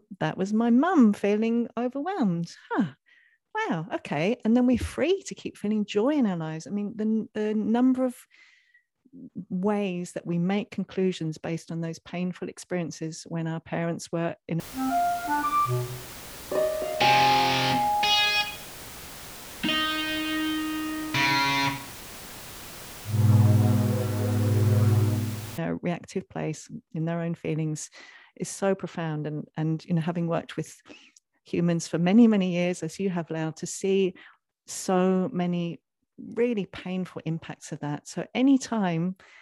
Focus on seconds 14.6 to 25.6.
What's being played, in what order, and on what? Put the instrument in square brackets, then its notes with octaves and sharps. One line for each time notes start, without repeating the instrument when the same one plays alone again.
[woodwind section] C4
F5
D4
D6
B2
[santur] D5 D#5
F5
[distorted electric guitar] C3 F3 [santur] G#5
[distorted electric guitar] G#4
[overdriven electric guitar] D#4 D#5
[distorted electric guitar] C#3
[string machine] G#2 B2